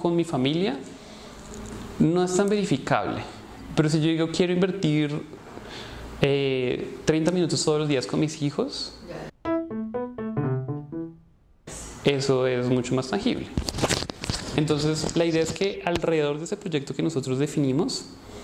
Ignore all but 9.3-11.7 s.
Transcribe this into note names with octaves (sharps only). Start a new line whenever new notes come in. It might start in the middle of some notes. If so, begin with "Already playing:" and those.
E4
A3
B3
A3
D3
C3
D3
E3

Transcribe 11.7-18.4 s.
eso es mucho más tangible. Entonces, la idea es que alrededor de ese proyecto que nosotros definimos,